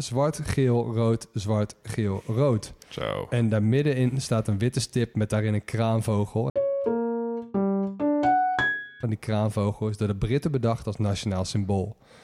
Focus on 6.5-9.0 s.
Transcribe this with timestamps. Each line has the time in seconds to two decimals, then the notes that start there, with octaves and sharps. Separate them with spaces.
6.56 C#5
6.86 A#3
7.54 G3
8.00 D4
8.23 F#5
8.59 G#6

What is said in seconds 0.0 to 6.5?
Zwart, geel, rood, zwart, geel, rood. Zo. En daar middenin staat een witte stip met daarin een kraanvogel.